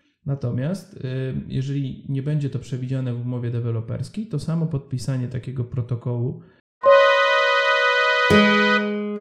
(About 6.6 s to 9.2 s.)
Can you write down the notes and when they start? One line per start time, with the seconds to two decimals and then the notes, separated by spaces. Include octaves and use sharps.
6.83 B4 C#5 D#5 C6
8.30 G#3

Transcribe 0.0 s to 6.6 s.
Natomiast y, jeżeli nie będzie to przewidziane w umowie deweloperskiej, to samo podpisanie takiego protokołu